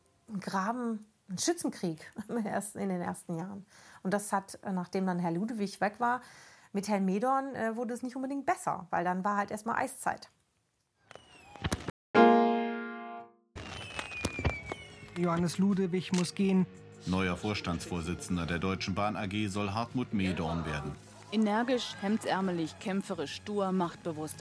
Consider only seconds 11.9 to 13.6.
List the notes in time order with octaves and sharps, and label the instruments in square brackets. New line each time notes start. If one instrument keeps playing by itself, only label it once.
[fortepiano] G#3 A#3 F4